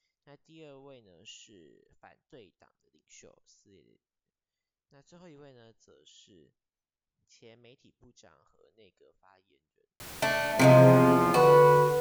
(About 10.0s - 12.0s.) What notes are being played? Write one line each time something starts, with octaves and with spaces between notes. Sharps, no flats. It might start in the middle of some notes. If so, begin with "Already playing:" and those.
A3 D4
E2 C3 E3 F3 G#3
D3 F#4 B4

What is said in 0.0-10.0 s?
那第二位呢，是反对党的领袖斯里。那最后一位呢，则是前媒体部长和内阁发言人。